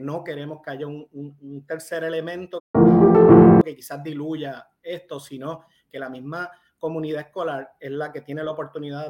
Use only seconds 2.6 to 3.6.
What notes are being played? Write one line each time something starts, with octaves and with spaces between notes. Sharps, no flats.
A1 A2 F3 A#4
G4
A4
A1 A2 F3